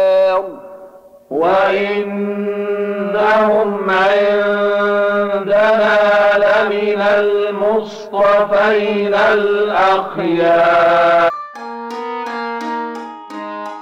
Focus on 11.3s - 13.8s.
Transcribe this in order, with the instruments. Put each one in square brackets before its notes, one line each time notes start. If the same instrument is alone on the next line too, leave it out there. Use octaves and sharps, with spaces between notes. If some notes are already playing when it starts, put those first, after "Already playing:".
Already playing: [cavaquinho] D5
[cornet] A#3 [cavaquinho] G#5
[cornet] B3 [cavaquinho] A#4
[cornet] A#3 [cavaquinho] G#5
[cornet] A#3 [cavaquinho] D#4
[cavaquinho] G#4
[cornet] G#3 [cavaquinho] D#4
[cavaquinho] G#4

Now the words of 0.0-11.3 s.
وإنهم عندنا لمن المصطفين الأخيار.